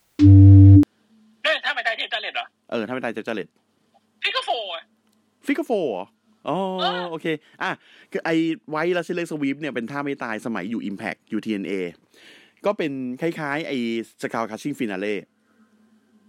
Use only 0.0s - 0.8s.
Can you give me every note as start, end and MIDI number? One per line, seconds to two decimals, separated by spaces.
0.21 0.76 43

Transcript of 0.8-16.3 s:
เนี่ยถ้าไม่ได้เทปจาเลตเหรอเออถ้าไม่ตายเจฟจาเลต Figure Four อะ Figure Four เหรอ อ๋อเออโอเคอะคือไอ ไวรัสเลสวีปเนี่ยเป็นท่าไม่ตายสมัยอยู่ Impact อยู่ TNA ก็เป็นคล้ายๆ ไอ Skull Crushing Finale